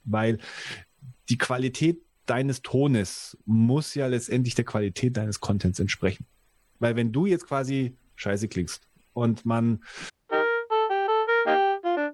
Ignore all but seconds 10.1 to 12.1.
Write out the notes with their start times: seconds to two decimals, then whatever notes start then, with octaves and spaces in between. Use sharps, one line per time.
10.32 D#4 G4 A#4
10.71 A4
10.90 G4
11.08 A4
11.28 A#4
11.47 A#3 D#4 G4
11.85 F4
11.97 D4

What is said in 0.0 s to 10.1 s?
weil die Qualität deines Tones muss ja letztendlich der Qualität deines Contents entsprechen. Weil wenn du jetzt quasi scheiße klingst Und man